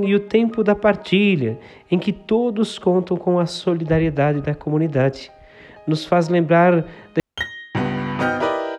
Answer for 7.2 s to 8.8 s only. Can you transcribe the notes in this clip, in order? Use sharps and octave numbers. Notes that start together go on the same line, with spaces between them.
A#6 G7
C#2 G2 B3
G#1 B3 D#5 G5 F6 G6
E4 G4 A#4 B4 D5 D#5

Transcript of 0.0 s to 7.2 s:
e o tempo da partilha, em que todos contam com a solidariedade da comunidade nos faz lembrar da